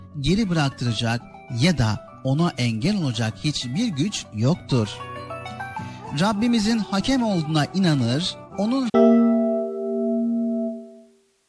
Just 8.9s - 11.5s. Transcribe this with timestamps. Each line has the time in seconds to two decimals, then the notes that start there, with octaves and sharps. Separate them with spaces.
8.94 A#3 G4 E5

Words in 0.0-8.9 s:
geri bıraktıracak ya da ona engel olacak hiçbir güç yoktur. Rabbimizin hakem olduğuna inanır, onun